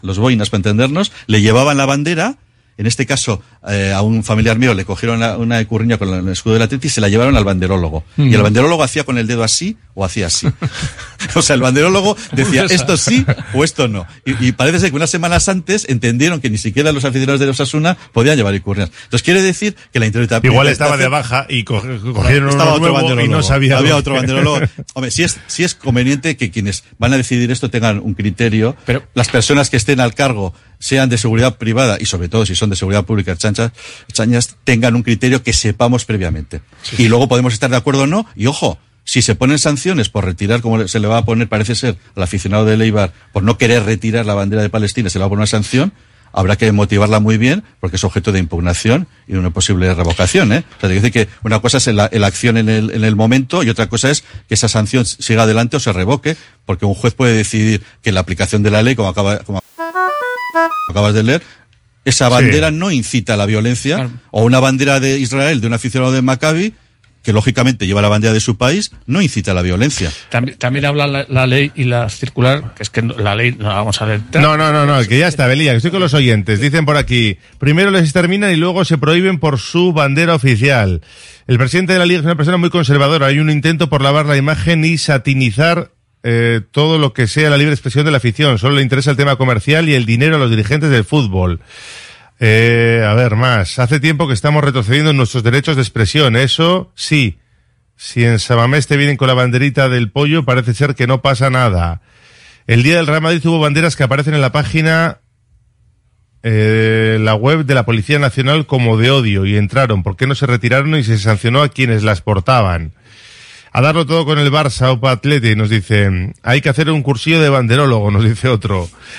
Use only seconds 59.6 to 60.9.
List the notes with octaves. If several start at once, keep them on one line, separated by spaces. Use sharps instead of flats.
E4
F#4
D5
B4
B5
E4
D#6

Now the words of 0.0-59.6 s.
los boinas para entendernos, le llevaban la bandera, en este caso, eh, a un familiar mío le cogieron la- una ecurriña con el escudo del Atleti y se la llevaron al banderólogo. Mm. Y el banderólogo hacía con el dedo así o hacía así. o sea, el banderólogo decía esto sí o esto no. Y, y parece ser que unas semanas antes entendieron que ni siquiera los aficionados de Osasuna podían llevar ecurriñas. Entonces quiere decir que la interpretación... Igual estaba de baja y co- cogieron Estaba uno otro nuevo y banderólogo. no sabía. Había otro banderólogo. Hombre, sí es, sí es conveniente que quienes van a decidir esto tengan un criterio. Pero las personas que estén al cargo, sean de seguridad privada y sobre todo si son de seguridad pública, chanchas, chañas, tengan un criterio que sepamos previamente. Y luego podemos estar de acuerdo o no. Y ojo, si se ponen sanciones por retirar, como se le va a poner, parece ser, al aficionado de Leibar, por no querer retirar la bandera de Palestina, se le va a poner una sanción, habrá que motivarla muy bien porque es objeto de impugnación y de una posible revocación. ¿eh? O sea, te dice que una cosa es la, la acción en el, en el momento y otra cosa es que esa sanción siga adelante o se revoque, porque un juez puede decidir que la aplicación de la ley, como, acaba, como